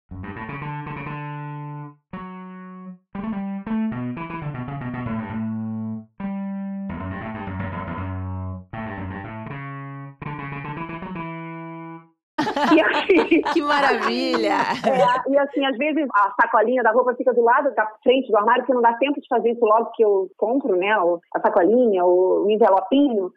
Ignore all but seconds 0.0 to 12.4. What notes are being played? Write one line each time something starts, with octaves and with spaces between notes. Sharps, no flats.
F#2
G2
A2
C#3
D3
D3
C#3
D3
F#3
G3
A3
G3
A3
B2
E3
E3
D3
B2
C#3
B2
B2
A2
G2
A2
G3
E2
F#2
G2
A2
G2
F#2
F#2
E2
F#2
E2
F#2
A2
G2
F#2
G2
A2
D3
C#3
C#3
D3
C#3
C#3
D3
E3
E3
F#3
E3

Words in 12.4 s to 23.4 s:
e assim, Que maravilha! é, e assim, às vezes a sacolinha da roupa fica do lado da frente do armário, porque não dá tempo de fazer isso logo que eu compro, né? A sacolinha, o, o envelopinho.